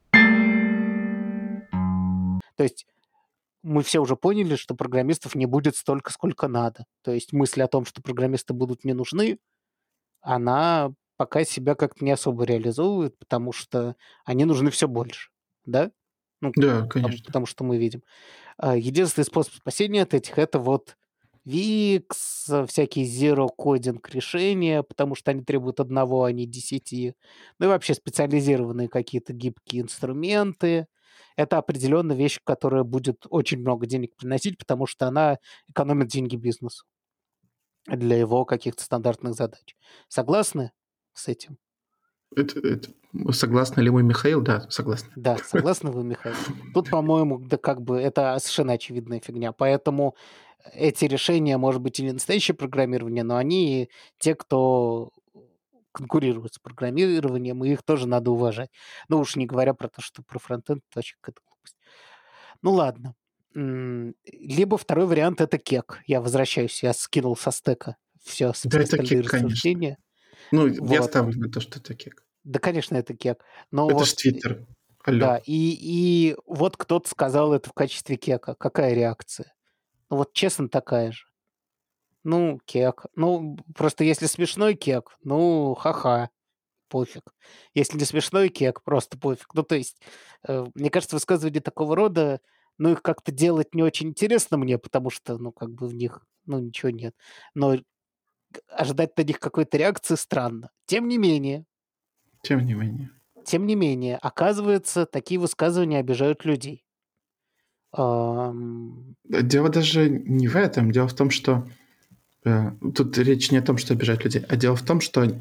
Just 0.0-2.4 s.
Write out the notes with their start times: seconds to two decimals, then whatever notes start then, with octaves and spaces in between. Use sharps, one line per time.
0.14 G3 A3 A#3 A6 C7
1.73 F#2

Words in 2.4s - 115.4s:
То есть мы все уже поняли, что программистов не будет столько, сколько надо. То есть мысль о том, что программисты будут не нужны, она пока себя как-то не особо реализовывает, потому что они нужны все больше, да? Ну, да, конечно. Потому, потому что мы видим. Э, единственный способ спасения от этих– это вот Wix, всякие zero-кодинг решения, потому что они требуют одного, а не десяти. Ну и вообще специализированные какие-то гибкие инструменты. Это определенно вещь, которая будет очень много денег приносить, потому что она экономит деньги бизнесу для его каких-то стандартных задач. Согласны с этим? Это, это, согласны ли мы, Михаил? Да, согласны. Да, согласны вы, Михаил. Тут, по-моему, да как бы это совершенно очевидная фигня. Поэтому эти решения, может быть, и не настоящее программирование, но они те, кто конкурируют с программированием, и их тоже надо уважать. Ну уж не говоря про то, что про фронтенд это вообще какая-то глупость. Ну ладно. Либо второй вариант это кек. Я возвращаюсь, я скинул со стека все да, это кек, конечно. Ну, вот. я ставлю на то, что это кек. Да, конечно, это кек. Но это вот, же Твиттер. Да, и, и вот кто-то сказал это в качестве кека. Какая реакция? Ну вот честно такая же. Ну, кек. Ну, просто если смешной кек, ну, ха-ха, пофиг. Если не смешной кек, просто пофиг. Ну, то есть, э, мне кажется, высказывания такого рода, ну, их как-то делать не очень интересно мне, потому что, ну, как бы в них, ну, ничего нет. Но ожидать на них какой-то реакции странно. Тем не менее. Тем не менее. Тем не менее, оказывается, такие высказывания обижают людей. Дело даже не в этом. Дело в том, что э, тут речь не о том, что обижать людей, а дело в том, что